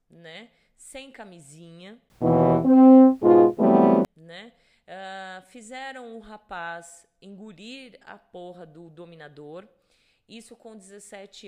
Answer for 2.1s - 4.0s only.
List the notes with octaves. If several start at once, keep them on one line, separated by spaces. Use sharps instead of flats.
D#2 B2 E3
C4
G#2 B2 G#3 F4
E3 F#3 G3 A3 B3 C4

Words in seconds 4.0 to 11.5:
né? Uh, fizeram o rapaz engolir a porra do dominador, isso com 17